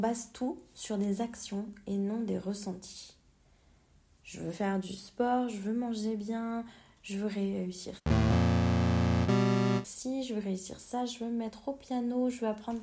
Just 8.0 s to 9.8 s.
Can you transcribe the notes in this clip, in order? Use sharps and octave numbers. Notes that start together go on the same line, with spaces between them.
D#2 A2
F2 A#2
B2 G3